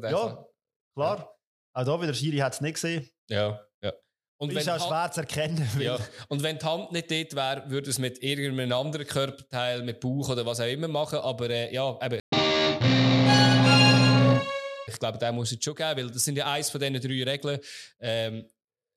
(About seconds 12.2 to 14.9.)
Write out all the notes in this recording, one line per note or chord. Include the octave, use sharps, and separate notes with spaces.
D#4 G4
B1 C4
G#5 F#6
C5 G#5 F6
C#5